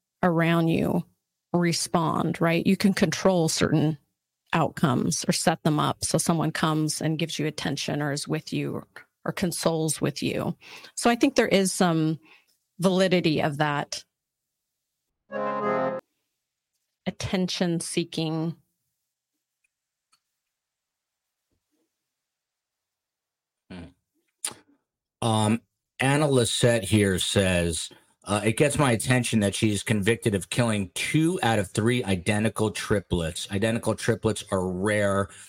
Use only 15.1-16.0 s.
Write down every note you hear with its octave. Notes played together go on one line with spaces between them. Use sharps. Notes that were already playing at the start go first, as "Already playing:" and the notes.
C#3 G#3 C4 C#5
C5
C3 F3 G#3 C4 G#4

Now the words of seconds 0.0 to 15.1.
around you respond, right? You can control certain outcomes or set them up so someone comes and gives you attention or is with you or, or consoles with you. So I think there is some validity of that